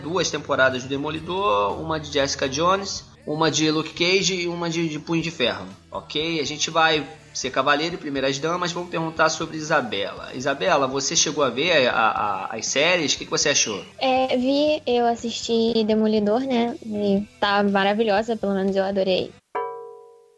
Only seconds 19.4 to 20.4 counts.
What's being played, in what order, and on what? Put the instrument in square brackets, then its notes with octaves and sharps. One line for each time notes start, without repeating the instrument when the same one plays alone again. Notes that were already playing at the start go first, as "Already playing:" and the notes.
[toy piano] G#4 A#4 C#5 F#5 B5